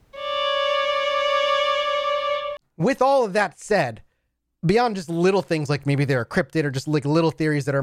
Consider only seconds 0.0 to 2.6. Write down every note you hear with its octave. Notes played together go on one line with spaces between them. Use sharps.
C#5 D5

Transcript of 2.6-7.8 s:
with all of that said, beyond just little things like maybe they're cryptid or just like little theories that are